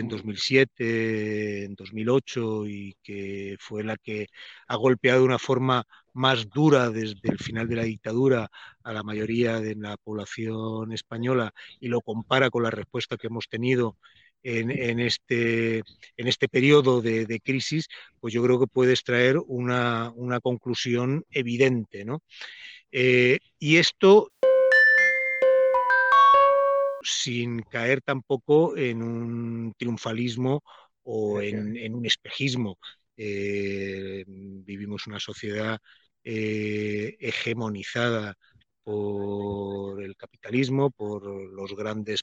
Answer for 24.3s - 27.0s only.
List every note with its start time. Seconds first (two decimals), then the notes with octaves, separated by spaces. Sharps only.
24.43 C5
24.72 A6
24.98 C7
25.42 C5
25.74 B5
25.90 G6
26.12 C#6
26.34 C#5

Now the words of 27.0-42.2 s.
sin caer tampoco en un triunfalismo o en, un espejismo. Eh, vivimos una sociedad eh, hegemonizada por el capitalismo, por los grandes